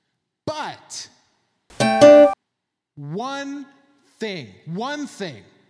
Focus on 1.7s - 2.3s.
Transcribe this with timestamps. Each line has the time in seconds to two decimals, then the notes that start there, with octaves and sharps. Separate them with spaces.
1.80 A3 G5
2.01 D4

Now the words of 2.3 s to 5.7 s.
one thing, one thing,